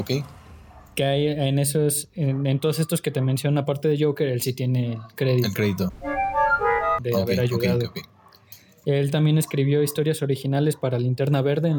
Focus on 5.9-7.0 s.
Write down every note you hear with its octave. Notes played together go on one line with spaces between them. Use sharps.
D4 C#5 F5
G5
C#5 D5 A5 D6
F6
G#4 A#4 B4 C#5
E5 D#6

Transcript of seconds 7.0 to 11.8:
de haber ayudado. Él también escribió historias originales para Linterna Verde en